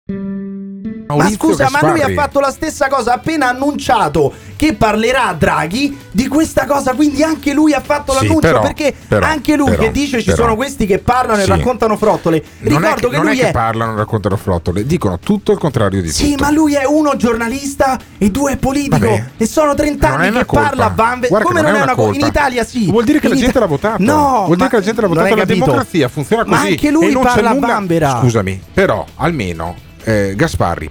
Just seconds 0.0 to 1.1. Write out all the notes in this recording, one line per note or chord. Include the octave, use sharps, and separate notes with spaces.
G3
A3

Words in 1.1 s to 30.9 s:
Maurizio scusa, ma lui ha Gasparri. fatto la stessa cosa, ha appena annunciato che parlerà a Draghi di questa cosa, quindi anche lui ha fatto Sì, l'annuncio però- perché però- anche lui però- che dice ci sono questi che parlano e Sì. raccontano frottole. Non è Ricordo che, che, non è lui che è parlano, raccontano frottole, dicono tutto il contrario di Sì, tutto. ma lui è uno giornalista e due politico Vabbè. e sono 30 Non è anni che colpa. parla a Vanve. Che Come non, è una colpa? In colpa. Italia sì. Vuol dire che In la gente l'ha votato. No, vuol dire ma che la gente l'ha non votato. La democrazia funziona Ma così. anche lui e non parla a Vanvera. Scusami, però almeno eh, Gasparri